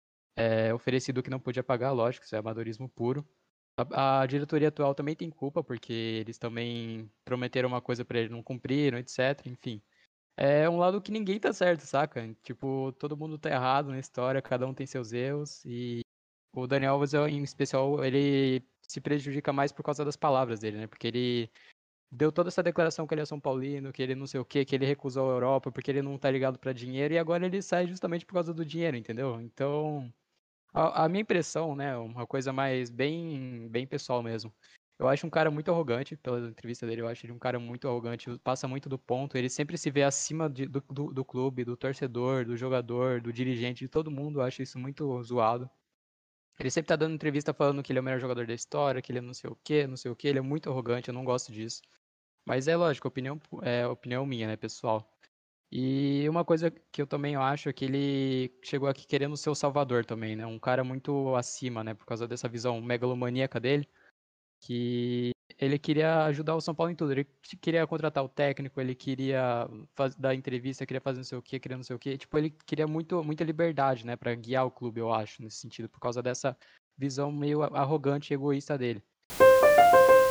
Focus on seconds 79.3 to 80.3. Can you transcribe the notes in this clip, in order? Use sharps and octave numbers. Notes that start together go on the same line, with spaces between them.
C5
D5
F5
C5
C5